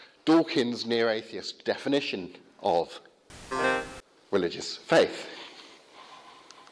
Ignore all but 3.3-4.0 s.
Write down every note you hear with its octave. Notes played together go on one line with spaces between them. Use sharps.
C3 D#3 F3 C4